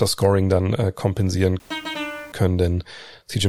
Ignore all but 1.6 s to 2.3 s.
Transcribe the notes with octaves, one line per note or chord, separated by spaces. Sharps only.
D#4
D#4
D4